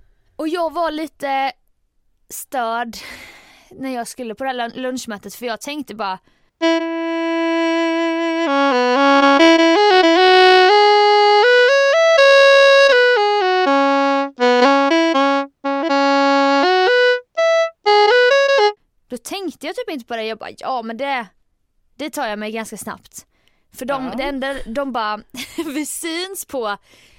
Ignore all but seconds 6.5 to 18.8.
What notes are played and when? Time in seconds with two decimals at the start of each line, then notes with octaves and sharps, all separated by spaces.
6.62 E4
6.80 E4
8.47 C#4
8.72 B3
8.96 C#4
9.22 C#4
9.39 E4
9.58 E4
9.76 G#4
9.91 F#4
10.03 E4
10.17 F#4
10.69 G#4
11.43 B4
11.69 C#5
11.93 E5
12.18 C#5
12.89 C#5
12.93 B4
13.17 G#4
13.41 F#4
13.66 C#4
14.40 B3
14.61 B3
14.65 C#4
14.91 E4
15.14 C#4
15.64 C#4
15.83 E4
15.90 C#4
16.64 F#4
16.88 B4
17.38 E5
17.86 G#4
18.07 G#4
18.11 B4
18.30 C#5
18.48 C#5
18.59 G#4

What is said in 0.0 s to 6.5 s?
Och jag var lite störd när jag skulle på det här lunchmötet för jag tänkte bara,